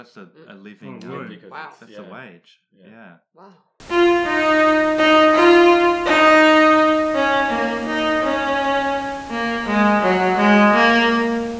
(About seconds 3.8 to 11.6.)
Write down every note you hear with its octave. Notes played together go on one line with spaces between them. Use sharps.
F4
D#4
D#4
F4
D#4
C#4
A#3
D#4
C#4
A#3
G#3
F#3
G#3
A#3